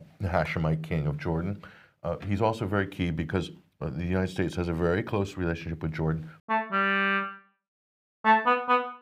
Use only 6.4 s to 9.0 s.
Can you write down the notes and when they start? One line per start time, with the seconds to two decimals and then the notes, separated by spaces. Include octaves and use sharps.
6.50 A3
6.72 G3
8.25 A3
8.46 B3
8.69 B3